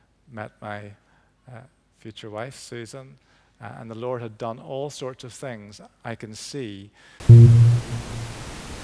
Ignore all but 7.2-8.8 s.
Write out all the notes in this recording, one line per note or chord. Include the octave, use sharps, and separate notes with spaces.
A#2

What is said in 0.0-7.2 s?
met my uh, future wife, Susan, uh, and the Lord had done all sorts of things I can see